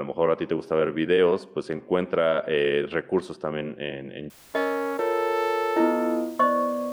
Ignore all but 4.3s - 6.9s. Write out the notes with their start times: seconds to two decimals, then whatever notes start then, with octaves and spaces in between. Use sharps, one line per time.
4.55 C#4 A#4 D#5
4.99 F4 A4 A#4 C#5
5.76 B3 E4 F4 D#5
6.39 B3 C5 D5 D#5 C#6